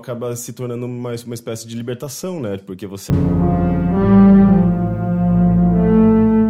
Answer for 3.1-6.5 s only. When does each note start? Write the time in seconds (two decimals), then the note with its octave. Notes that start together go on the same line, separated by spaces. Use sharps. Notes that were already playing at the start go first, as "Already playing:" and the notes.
Already playing: G1 F2 C#3
3.34 F3
3.94 A1 A2 G3
4.53 F3
5.12 A#1 A2
5.72 A3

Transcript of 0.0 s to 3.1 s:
acaba se tornando uma, uma espécie de libertação, né? Porque você